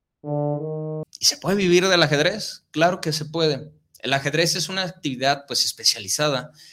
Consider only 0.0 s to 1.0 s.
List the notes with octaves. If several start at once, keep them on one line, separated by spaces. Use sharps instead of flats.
D3
D#3